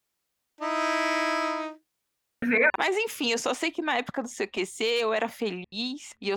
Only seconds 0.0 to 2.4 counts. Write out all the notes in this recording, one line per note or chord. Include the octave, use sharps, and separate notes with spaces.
D#4 E4